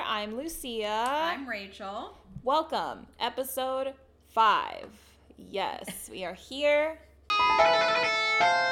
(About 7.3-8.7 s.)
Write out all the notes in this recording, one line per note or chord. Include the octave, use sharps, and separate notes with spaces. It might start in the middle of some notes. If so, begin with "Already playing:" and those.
Already playing: G#4
B5
A5
A4 E5 G#5
B4
A4
B4
A4
B4
A4
C5 F5 A5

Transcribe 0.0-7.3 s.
I'm Lucia. I'm Rachel. Welcome, episode five. Yes, we are here.